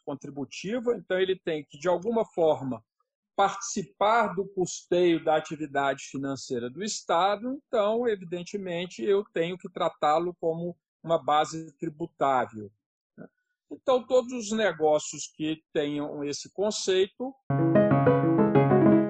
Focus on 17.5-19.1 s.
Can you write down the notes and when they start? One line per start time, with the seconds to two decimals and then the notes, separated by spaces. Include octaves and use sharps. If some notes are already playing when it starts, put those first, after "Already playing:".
Already playing: C#3
17.59 E3
17.75 G#3 D#5
17.91 C#3
18.06 C#3 B4
18.23 E3
18.38 G#3 A4
18.55 C#3 G#4
18.70 G#3 F#4
18.81 E4
18.86 G#3
18.92 E4